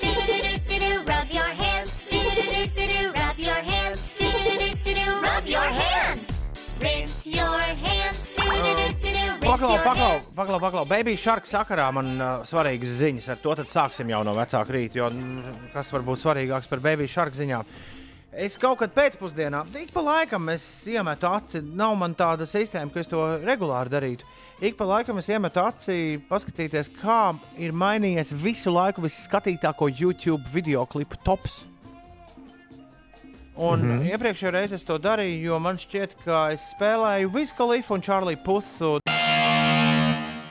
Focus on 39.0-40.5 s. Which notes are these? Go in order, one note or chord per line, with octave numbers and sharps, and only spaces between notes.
D#2 F5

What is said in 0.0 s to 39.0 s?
Do-do-do-do-do. Rub your hands. Do-do-do-do-do. Rub your hands. Do-do-do-do-do. Rub your hands. Rinse your hands. Do-do-do-do-do. Rinse Paklau, your paklau, hands. paklau, paklau. Baby shark sakarā man uh, svarīgas ziņas. Ar to tad sāksim jau no vecāka rīta. Jo mm, kas var būt svarīgāks par baby shark ziņām? Es kaut kad pēcpusdienā, ik pa laikam es iemetu aci. Nav man tāda sistēma, ka es to regulāri darītu. Ik pa laikam es iemetu aci, paskatīties, kā ir mainījies visu laiku visskatītāko YouTube video klipu tops. Un mm -hmm. iepriekšējā reizē es to darīju, jo man šķiet, ka es spēlēju Viskalifu un Čārliju Pusu,